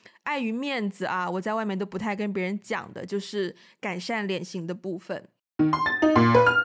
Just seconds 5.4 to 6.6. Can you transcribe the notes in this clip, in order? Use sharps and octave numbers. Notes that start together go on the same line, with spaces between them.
D#3
C6
A6
D#4
A#2
B4
F6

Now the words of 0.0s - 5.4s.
碍于面子啊，我在外面都不太跟别人讲的，就是改善脸型的部分。